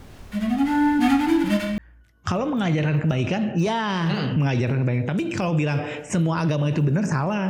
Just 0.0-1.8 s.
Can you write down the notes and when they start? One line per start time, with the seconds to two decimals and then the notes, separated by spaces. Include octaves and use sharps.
0.32 G#3
0.40 A3
0.49 B3
0.57 C#4
0.65 D4
1.00 B3
1.09 C#4
1.18 D4
1.28 E4
1.39 D4
1.45 F#3
1.49 G#3
1.60 G#3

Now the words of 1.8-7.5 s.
Kalau mengajarkan kebaikan, ya Mm. mengajarkan kebaikan. Tapi kalau bilang semua agama itu benar salah.